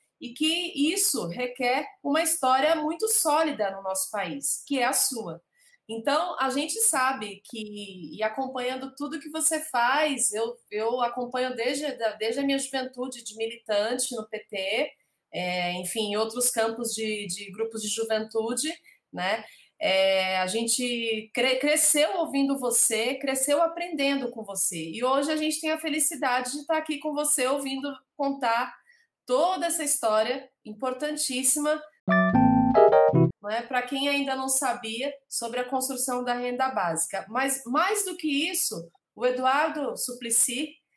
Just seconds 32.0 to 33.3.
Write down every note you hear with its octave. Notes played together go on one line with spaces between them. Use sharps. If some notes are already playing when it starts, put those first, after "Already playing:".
F#3 E5 D6 A6
A1 A#3 C4 G5 A5
G4 G#4 A#4 D#5 E5 G#5
A#4 C#5 D#5 G5 A#5
C3 E3 E4 F#4